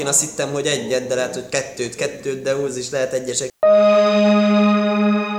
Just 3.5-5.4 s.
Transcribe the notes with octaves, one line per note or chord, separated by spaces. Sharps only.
G#3 D#5 D#6